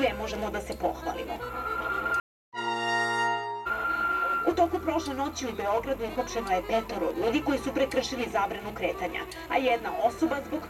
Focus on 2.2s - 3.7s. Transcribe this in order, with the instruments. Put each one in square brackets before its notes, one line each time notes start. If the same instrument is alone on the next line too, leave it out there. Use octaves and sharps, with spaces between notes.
[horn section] A#2 G#4 F5 A#5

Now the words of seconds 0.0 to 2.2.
ne možemo da se pohvalimo.